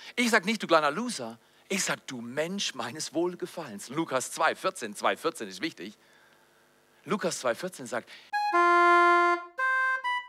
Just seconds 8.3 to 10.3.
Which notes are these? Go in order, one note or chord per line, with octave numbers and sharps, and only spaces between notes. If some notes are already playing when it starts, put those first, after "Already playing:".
G#5
F4
C5
B5